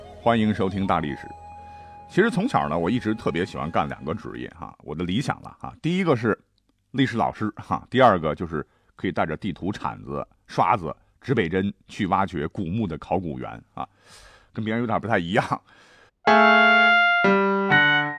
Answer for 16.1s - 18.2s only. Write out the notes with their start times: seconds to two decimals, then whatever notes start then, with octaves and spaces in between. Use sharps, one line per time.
16.27 A3 G#4 E5 F5
17.24 G3
17.70 D3 F#5 A#6